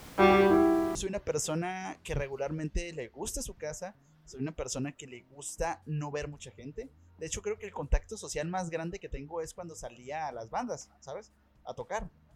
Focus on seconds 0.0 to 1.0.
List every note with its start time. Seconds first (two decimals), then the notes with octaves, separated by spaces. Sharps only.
0.19 G3 F#4
0.30 G4
0.40 F#4
0.50 E4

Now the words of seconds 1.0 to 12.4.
soy una persona que regularmente le gusta su casa, soy una persona que le gusta no ver mucha gente. De hecho, creo que el contacto social más grande que tengo es cuando salía a las bandas, ¿sabes? A tocar.